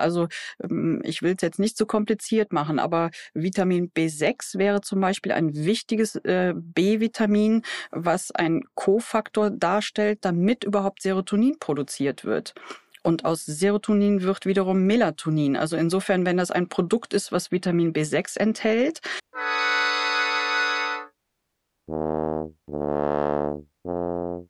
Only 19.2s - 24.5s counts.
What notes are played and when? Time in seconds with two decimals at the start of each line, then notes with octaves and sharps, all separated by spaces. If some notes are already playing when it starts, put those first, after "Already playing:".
19.36 D4 A4 B4 C#5 F#5 D#6
21.89 D#2
22.69 D2
23.86 F2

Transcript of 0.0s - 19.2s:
Also ähm, ich will es jetzt nicht so kompliziert machen, aber Vitamin B6 wäre zum Beispiel ein wichtiges äh, B-Vitamin, was ein Kofaktor darstellt, damit überhaupt Serotonin produziert wird. Und aus Serotonin wird wiederum Melatonin. Also insofern, wenn das ein Produkt ist, was Vitamin B6 enthält,